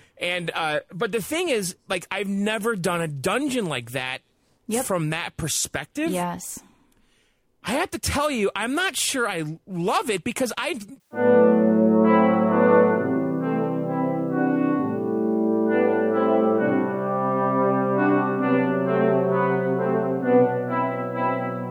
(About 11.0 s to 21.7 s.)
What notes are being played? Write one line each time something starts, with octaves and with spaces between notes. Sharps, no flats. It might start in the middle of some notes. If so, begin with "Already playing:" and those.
A2 F#3 B3 D4
C4 E4
B3 D4
C3 E3 G3
A3 C4
C4 E4
D4 F#4
A2 G3
B3 D4
C4 E4
C3 G3 D4 F#4
D4 F#4
C3 F#3 B3 D4
A3 C4
B3
A3 C4
B2 F#3 B3 D4
C4 E4
C4 E4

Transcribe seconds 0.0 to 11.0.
and uh but the thing is like i've never done a dungeon like that Yep. from that perspective Yes. I have to tell you, I'm not sure I love it because I, I